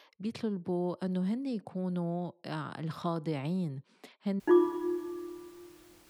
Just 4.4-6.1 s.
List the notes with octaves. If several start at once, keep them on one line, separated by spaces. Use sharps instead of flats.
D#4 F4 D6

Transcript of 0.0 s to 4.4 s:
بيطلبوا أنه هن يكونوا آه، الخاضعين. هن